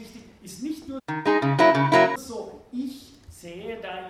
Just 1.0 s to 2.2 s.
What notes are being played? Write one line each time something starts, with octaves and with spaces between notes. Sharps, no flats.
D#3
G#3 D#4 G#4
C#3
F#3 A#3 E4
C#3
F#3 A#3 E4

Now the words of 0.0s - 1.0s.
wichtig, ist nicht nur